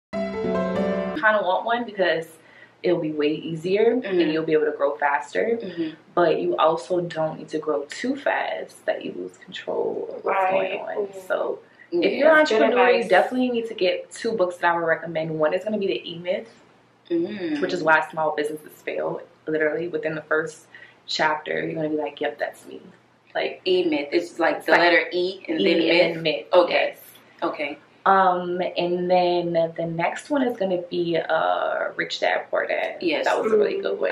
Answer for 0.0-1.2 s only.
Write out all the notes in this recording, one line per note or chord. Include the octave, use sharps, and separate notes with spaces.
C2 E5
A4
F#3
C5
C2 D5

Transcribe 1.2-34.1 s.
i kind of want one because it'll be way easier Mhm. and you'll be able to grow faster Mhm. but you also don't need to grow too fast that you lose control of what's Right. going on Mhm. so Yeah. if you're an entrepreneur you definitely need to get two books that i would recommend one is going to be the e-myth Mhm. which is why small businesses fail. Literally, within the first chapter, you're gonna be like, "Yep, that's me." Like E myth. It's like the like letter E and then E myth. and myth. Okay. Yes. Okay. Um, and then the next one is gonna be uh, Rich Dad Poor Dad. Yes. that was a really good one.